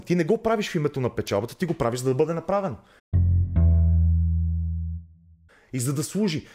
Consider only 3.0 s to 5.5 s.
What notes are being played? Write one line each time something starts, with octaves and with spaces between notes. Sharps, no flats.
F1
E2